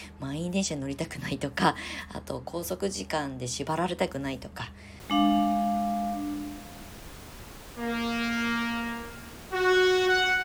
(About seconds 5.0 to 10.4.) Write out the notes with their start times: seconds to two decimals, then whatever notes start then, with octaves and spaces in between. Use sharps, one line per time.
5.10 G#3 D4 F5
7.78 A#3
9.53 F#4
10.08 F#5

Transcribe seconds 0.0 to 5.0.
満員電車に乗りたくないとかあと拘束時間で縛られたくないとか